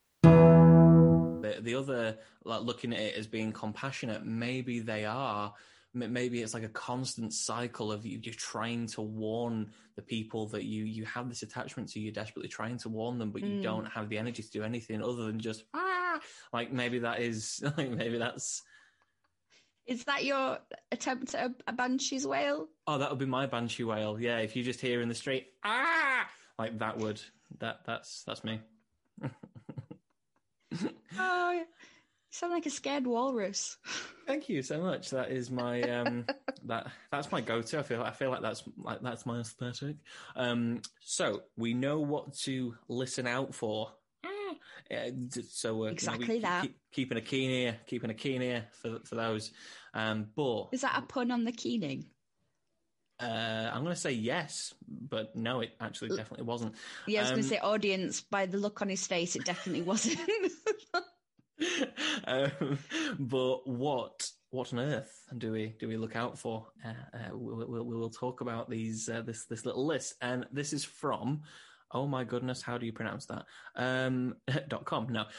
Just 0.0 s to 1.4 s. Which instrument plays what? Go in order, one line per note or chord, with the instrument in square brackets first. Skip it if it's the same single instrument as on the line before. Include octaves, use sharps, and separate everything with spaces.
[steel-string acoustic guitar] E2 [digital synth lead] E3